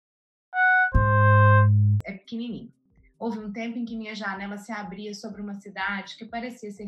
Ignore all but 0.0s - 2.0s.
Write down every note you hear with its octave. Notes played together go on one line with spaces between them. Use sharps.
F#5
G#2 C5